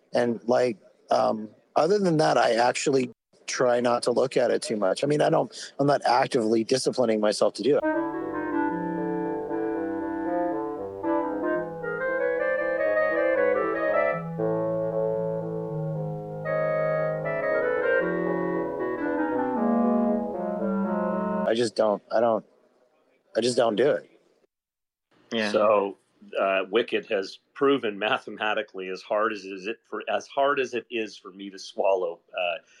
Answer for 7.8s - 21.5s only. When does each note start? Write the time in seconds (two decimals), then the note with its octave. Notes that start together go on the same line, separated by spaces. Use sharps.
7.83 D#4
7.93 D3 D4 E4
8.13 E4 F#4
8.20 G2
8.32 D#4 F4
8.45 G2
8.51 D4 E4
8.70 F3 D4 E4
8.97 D3
9.22 G2
9.48 D3 D4 E4
9.74 G2
10.00 G2
10.25 F3
10.52 D3
10.77 G2
11.03 E3 D4 E4
11.23 C#4 D#4
11.29 G#2
11.41 D#4 F4
11.55 E3
11.80 G#2 G#4 A#4
12.00 A#4 C5
12.07 E3
12.19 B4 C#5
12.33 G#2
12.39 C5 D5
12.58 E3 C5 D5
12.77 C#5 D#5
12.84 G#2
12.96 C#5 D#5
13.10 E3
13.16 C5 D5
13.35 G#2 B4 C#5
13.55 G4 A4
13.61 E3
13.74 C#5 D#5
13.87 G#2
13.94 D5 E5
14.13 E3
14.39 A2
14.65 E3
14.91 A2
15.16 E3
15.42 A2
15.68 D#3
15.94 G#2
16.19 D#3
16.46 G#2 C#5 D#5
16.72 D#3
16.97 G#2
17.23 C#3 D5 E5
17.42 C#5 D#5
17.49 E2 A#4
17.61 A4 B4
17.75 E2
17.82 A#4 C5
18.01 F3 E4 F#4
18.26 C#3
18.52 E2
18.78 B2 E4 F#4
18.98 D4 E4
19.04 E2
19.17 C#4 D#4
19.30 B2
19.36 C4 D4
19.55 E2 G#3 A#3
19.82 B2
20.07 E2
20.33 F3 F#3 G#3
20.59 A2 G3
20.85 F3 F#3 G#3
21.10 A2